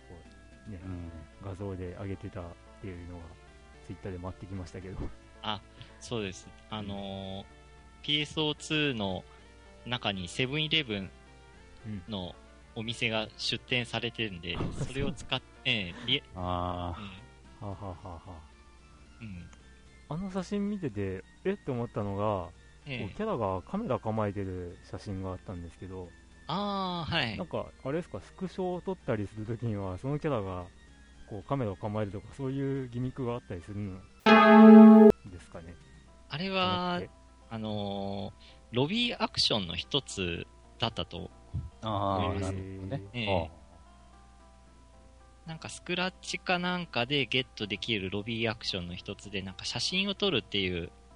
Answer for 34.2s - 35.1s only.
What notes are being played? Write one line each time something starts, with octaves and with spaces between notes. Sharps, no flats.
A3 G#4